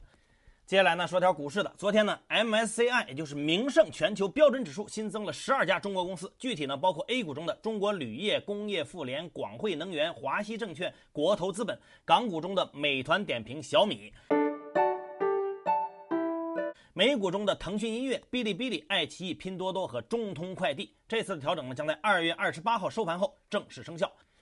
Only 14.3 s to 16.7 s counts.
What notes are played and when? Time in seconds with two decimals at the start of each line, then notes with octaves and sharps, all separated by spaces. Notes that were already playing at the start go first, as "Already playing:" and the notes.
14.31 D4 A4
14.75 F#4 D5 F#5 A5
15.20 G4 A4
15.66 D5 F#5 A5
16.11 E4 G4
16.55 B4 D5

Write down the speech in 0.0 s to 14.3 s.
接下来呢，说条股市的。昨天呢，MSCI 也就是名胜全球标准指数新增了十二家中国公司，具体呢包括 A 股中的中国铝业、工业富联、广汇能源、华西证券、国投资本；港股中的美团点评、小米；